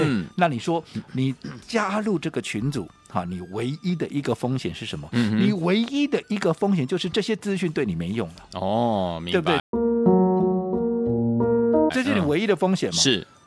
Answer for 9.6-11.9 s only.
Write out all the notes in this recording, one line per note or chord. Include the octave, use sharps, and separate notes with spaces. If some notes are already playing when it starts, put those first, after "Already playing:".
A#3
F#3
F#3
A#3
A#2
A#3
D#4